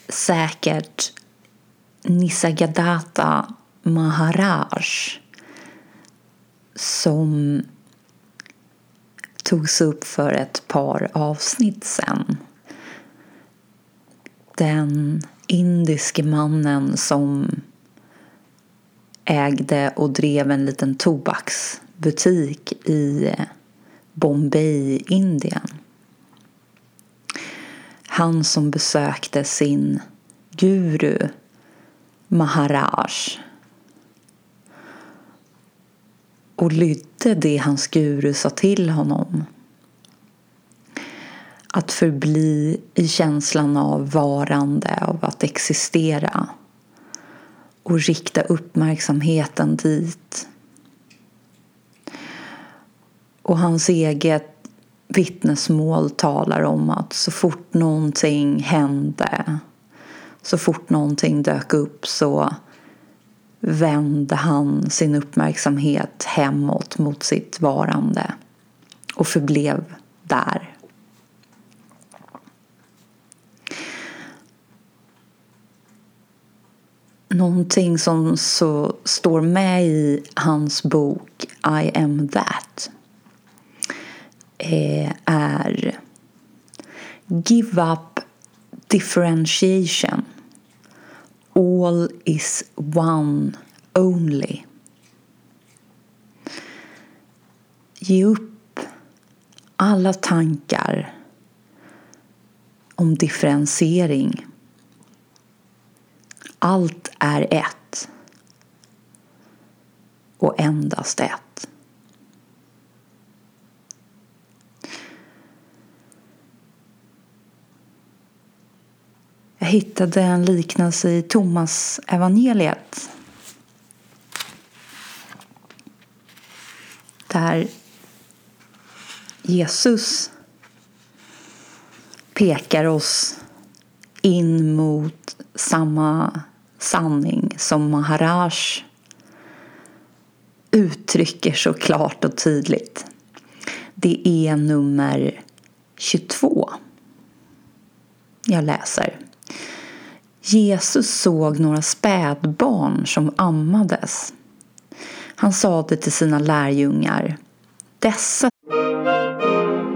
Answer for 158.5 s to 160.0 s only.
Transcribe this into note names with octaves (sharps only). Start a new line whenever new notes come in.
D#3 C4 A#4 D#5
C5 F5
F3 G#3 C4 A#4 D#5